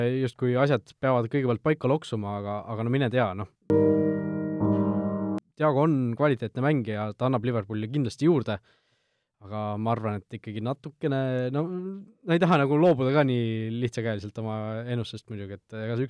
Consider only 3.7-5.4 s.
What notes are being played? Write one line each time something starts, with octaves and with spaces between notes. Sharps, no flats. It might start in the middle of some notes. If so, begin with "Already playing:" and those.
Already playing: G#2 D#3 G3 A#4
G#2 G3